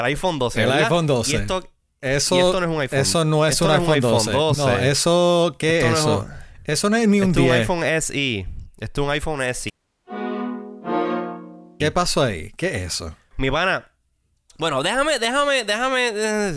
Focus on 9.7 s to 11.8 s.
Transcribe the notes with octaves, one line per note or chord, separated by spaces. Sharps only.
G#3 B3 F#4
F3 A#3 D#4 A#4 C#5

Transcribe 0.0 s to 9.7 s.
El iPhone 12. El ¿verdad? iPhone 12. Y esto, Eso, Y esto no es un iPhone. Eso no es Esto un no iPhone, iPhone 12. 12. No, eso, ¿qué Esto es no es eso? un- Eso no es ni un esto es un 10. iPhone SE. Esto es un iPhone SE.